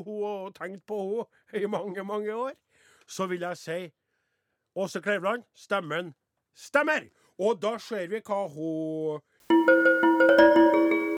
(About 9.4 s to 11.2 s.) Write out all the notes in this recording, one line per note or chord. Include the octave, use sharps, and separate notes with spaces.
E4
C5
C5
E4
C5
C#5
E4 D5
E4
G#4
G#4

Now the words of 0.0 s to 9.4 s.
henne og tenkt på henne i mange, mange år, så vil jeg si Åse Kleivland, stemmen stemmer! Og da ser vi hva hun